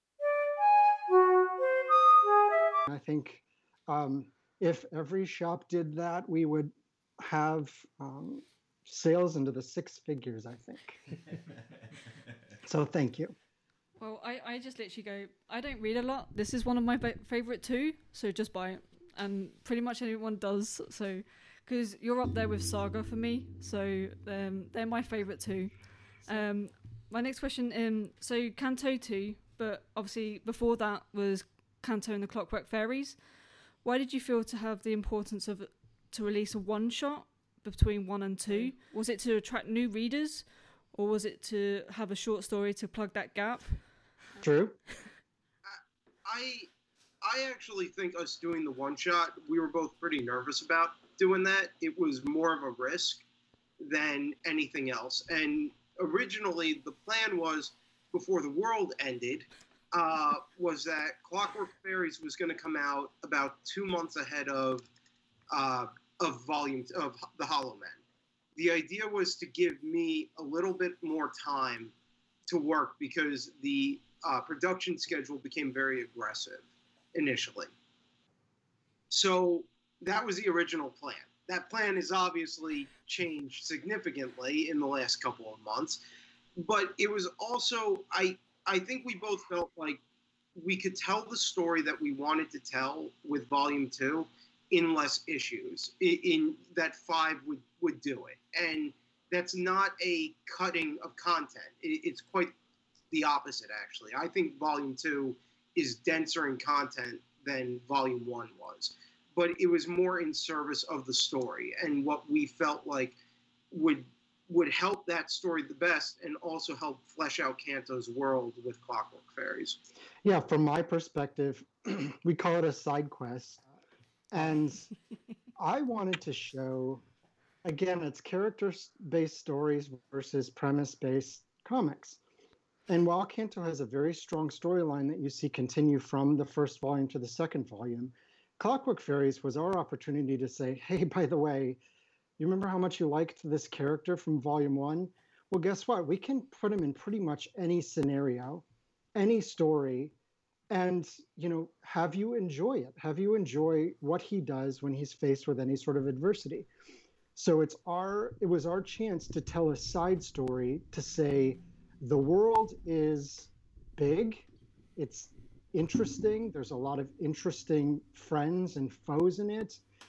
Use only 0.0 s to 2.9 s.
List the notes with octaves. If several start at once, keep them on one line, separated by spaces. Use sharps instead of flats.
D5
G#5
F#4
C5
D#6
G#4
E5
D6